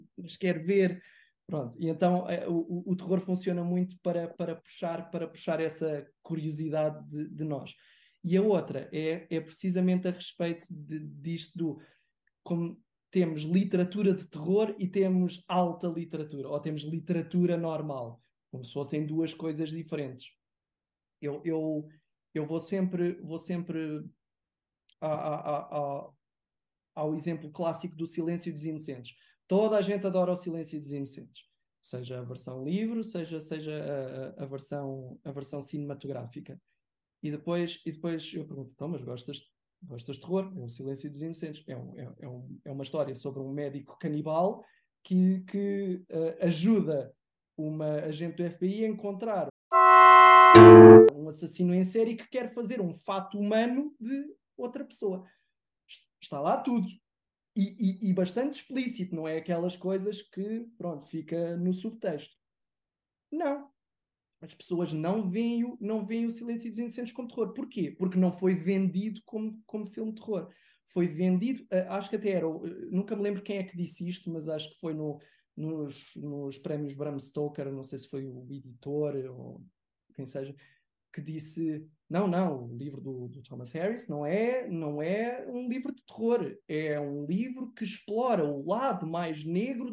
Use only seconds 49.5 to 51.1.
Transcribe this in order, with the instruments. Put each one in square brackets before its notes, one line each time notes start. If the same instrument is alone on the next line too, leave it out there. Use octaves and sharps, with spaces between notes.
[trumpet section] F#4 E5 C6
[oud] A2 [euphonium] F4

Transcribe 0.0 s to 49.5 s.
mas quero ver. Pronto, e então uh, o, o terror funciona muito para, para, puxar, para puxar essa curiosidade de, de nós. E a outra é, é precisamente a respeito de, disto do como temos literatura de terror e temos alta literatura, ou temos literatura normal, como se fossem duas coisas diferentes. Eu, eu, eu vou sempre, vou sempre a, a, a, ao exemplo clássico do Silêncio dos Inocentes. Toda a gente adora o Silêncio dos Inocentes, seja a versão livro, seja, seja a, a, versão, a versão cinematográfica. E depois, e depois eu pergunto, então, mas gostas, gostas de terror? É o Silêncio dos Inocentes. É, um, é, é, um, é uma história sobre um médico canibal que, que uh, ajuda uma agente do FBI a encontrar